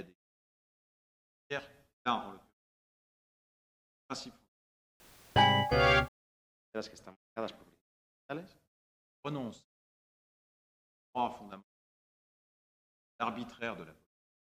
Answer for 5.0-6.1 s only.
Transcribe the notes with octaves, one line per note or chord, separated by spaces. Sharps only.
G#2 C3 G3 D5 G5 G#5 B5
C#2 B2 B3 G4 C#5 F5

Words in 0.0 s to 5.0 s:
des- là, en l'occurrence, principe